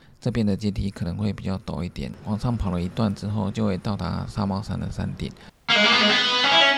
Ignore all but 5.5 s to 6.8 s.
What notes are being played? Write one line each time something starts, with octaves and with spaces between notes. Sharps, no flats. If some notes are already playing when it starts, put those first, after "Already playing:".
A#3
G#3
A#3
B3
G#3
B3
C#4
E4
C#4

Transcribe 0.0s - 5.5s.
这边的阶梯可能会比较陡一点。往上跑了一段之后，就会到达沙帽山的山顶。